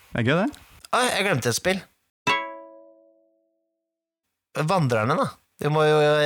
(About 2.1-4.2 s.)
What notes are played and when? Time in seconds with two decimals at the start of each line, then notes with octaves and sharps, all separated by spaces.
2.27 E4 C#5